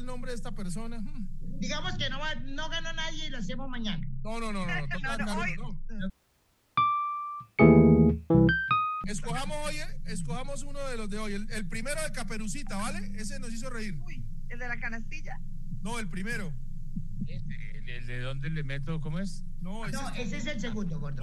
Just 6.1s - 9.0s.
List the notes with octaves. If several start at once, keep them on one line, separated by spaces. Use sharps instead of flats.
D6
D#2 E3 A3 G#4 C#7
C2 E3
G6
D#6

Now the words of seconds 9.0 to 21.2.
Escojamos hoy, eh, escojamos uno de los de hoy. El, el primero de Caperucita, ¿vale? Ese nos hizo reír. Uy, el de la canastilla. No, el primero. Este, el ¿El de dónde le meto? ¿Cómo es? No, No, ese es el segundo, gordo.